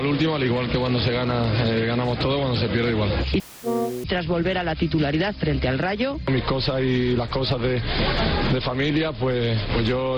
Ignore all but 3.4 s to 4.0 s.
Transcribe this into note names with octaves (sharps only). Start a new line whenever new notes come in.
B2 A#3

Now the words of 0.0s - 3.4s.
el último, al igual que cuando se gana, eh, ganamos todo, cuando se pierde igual. Y